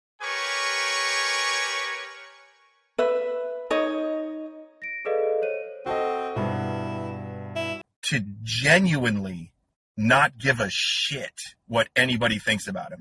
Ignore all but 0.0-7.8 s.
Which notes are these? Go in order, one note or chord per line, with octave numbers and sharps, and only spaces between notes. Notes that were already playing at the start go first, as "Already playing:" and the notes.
G4 A#4 B4 C#5 G#5 C#6
B4 E5
D#4 C#5 D#5
A#6 D7
G#4 A4 B4 D5 D#5 F5
C5 C#5 D#7
C4 F#4 A4 D#5
G2 B2 E4
E4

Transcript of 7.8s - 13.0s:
To genuinely not give a shit what anybody thinks about him.